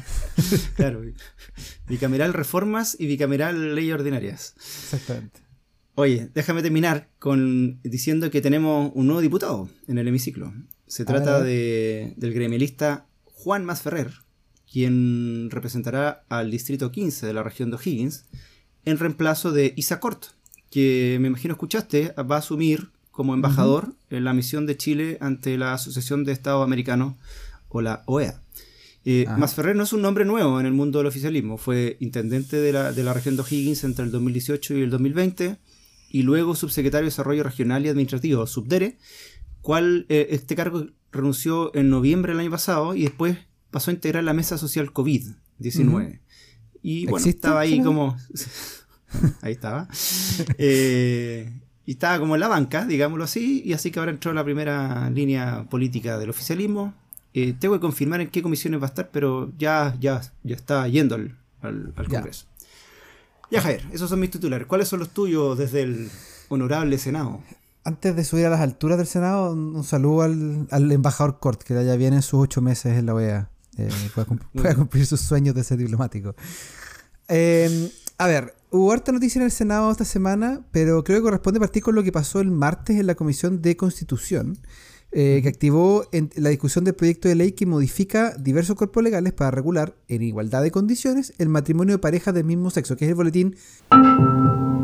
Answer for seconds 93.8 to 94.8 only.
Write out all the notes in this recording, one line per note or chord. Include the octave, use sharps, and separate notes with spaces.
C4 E6
C3
C3